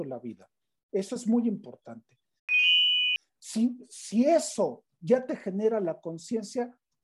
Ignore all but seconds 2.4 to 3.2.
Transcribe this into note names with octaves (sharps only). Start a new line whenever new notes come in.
D#7
G7
F7
F#7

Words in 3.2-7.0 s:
Si, si eso ya te genera la conciencia,